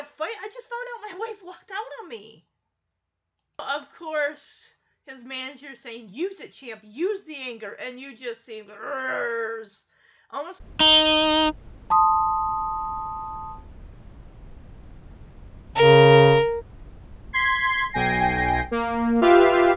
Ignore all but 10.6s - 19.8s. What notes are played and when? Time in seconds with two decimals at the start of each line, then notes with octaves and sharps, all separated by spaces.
10.80 D#4
11.90 A5 C6 D#6
15.76 C#3 A#4
17.33 C6 G#6 B6 C7
17.93 B1 G5 G#5 A#6 C7
18.71 A#3
19.21 F4 G4 B4 E5 F5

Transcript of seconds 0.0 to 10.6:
fight? I just found out my wife walked out on me. Of course, his manager's saying, use it, champ, use the anger. And you just see almost